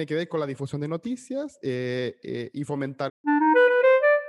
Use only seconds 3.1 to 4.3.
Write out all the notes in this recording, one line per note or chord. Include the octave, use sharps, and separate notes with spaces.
D4
D#4
B4
B4
C5
D5